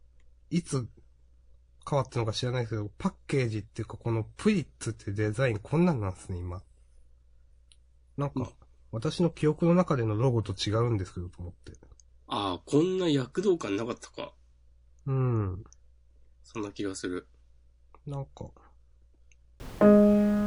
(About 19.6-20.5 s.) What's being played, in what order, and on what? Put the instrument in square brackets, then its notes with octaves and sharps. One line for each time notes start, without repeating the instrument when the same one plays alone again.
[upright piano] G#3